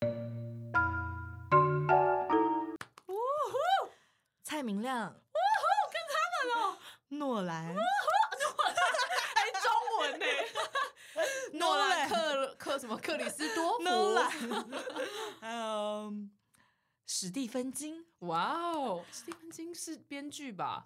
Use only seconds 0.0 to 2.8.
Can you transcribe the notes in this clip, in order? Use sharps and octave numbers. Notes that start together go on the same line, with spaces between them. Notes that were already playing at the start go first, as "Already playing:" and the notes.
A#2 D5
F2 B5 F6
D3 F#4 D5 C6
F#4 D5 E5 F#5 G#5 A5
D#4 E4 A4 A#5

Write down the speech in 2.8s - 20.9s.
呜呼，蔡明亮，呜呼，跟他们哦，诺兰，还中文呢、诺兰。克克什么？克里斯多夫？诺兰，还有史蒂芬金，哇哦，史蒂芬金是编剧吧？